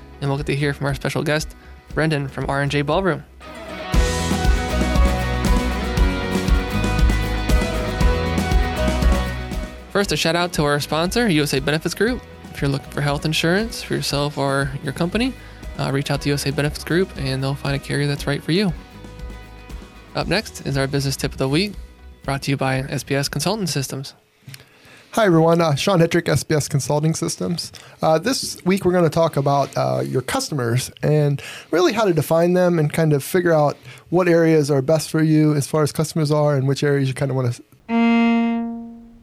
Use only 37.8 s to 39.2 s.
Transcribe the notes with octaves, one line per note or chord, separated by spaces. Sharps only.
A#3